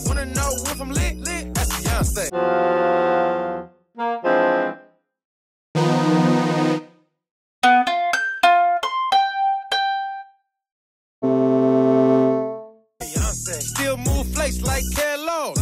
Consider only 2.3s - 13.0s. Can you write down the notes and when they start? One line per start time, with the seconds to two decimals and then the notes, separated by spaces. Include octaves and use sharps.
2.33 E2 F3 F#3 F#4 F5
3.98 A#3
4.24 E3 F3 G#3 C4 D4
5.75 D#3 F3 B3 D#4
7.63 B3
7.87 F4
8.13 G6
8.43 F4
8.83 C6
9.12 G5
9.72 G5
11.23 C3 A3